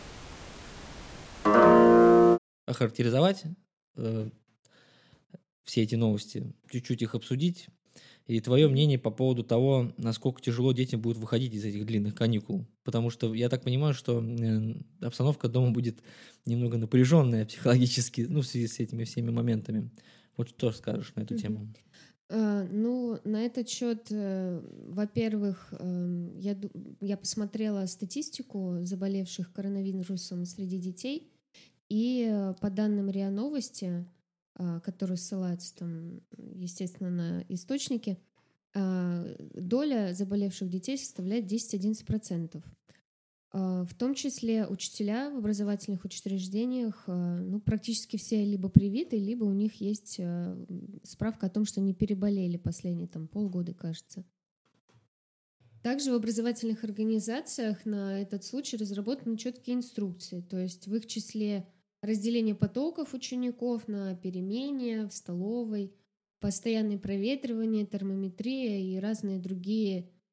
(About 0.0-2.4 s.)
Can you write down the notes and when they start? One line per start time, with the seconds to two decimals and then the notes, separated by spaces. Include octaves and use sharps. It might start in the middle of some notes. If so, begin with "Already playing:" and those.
1.45 G#2
1.54 A#2
1.62 F3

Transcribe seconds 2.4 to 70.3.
охарактеризовать э, все эти новости, чуть-чуть их обсудить, и твое мнение по поводу того, насколько тяжело детям будет выходить из этих длинных каникул. Потому что я так понимаю, что э, обстановка дома будет немного напряженная психологически, ну, в связи с этими всеми моментами. Вот что скажешь на эту тему? Uh, ну, на этот счет, uh, во-первых, я, я посмотрела статистику заболевших коронавирусом среди детей, и э, по данным РИА Новости, которые ссылаются там, естественно, на источники, а, доля заболевших детей составляет 10-11%. А, в том числе учителя в образовательных учреждениях, а, ну, практически все либо привиты, либо у них есть а, справка о том, что не переболели последние там полгода, кажется. Также в образовательных организациях на этот случай разработаны четкие инструкции, то есть в их числе разделение потоков учеников на перемене, в столовой, постоянное проветривание, термометрия и разные другие